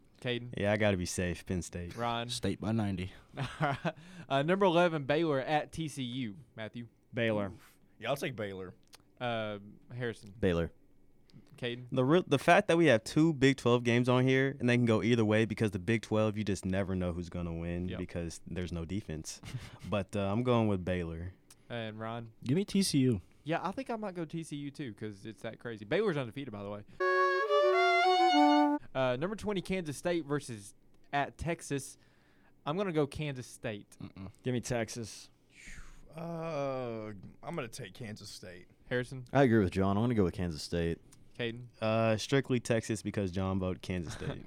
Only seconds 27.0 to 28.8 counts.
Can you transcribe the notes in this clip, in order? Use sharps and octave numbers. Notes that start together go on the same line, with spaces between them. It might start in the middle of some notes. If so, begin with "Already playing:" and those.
Already playing: F#4 C#5
A4
G#4 D5
F#4
F5
F#4 F#5
F4
D4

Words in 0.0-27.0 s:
Caden, yeah, I got to be safe. Penn State. Ryan. State by 90. uh, number eleven Baylor at TCU. Matthew, Baylor. Yeah, I'll take Baylor. uh, Harrison, Baylor. Caden. The real, the fact that we have two Big 12 games on here and they can go either way because the Big 12 you just never know who's going to win Yep. because there's no defense. but uh, I'm going with Baylor. And Ron, Give me TCU. Yeah, I think I might go TCU too because it's that crazy. Baylor's undefeated, by the way.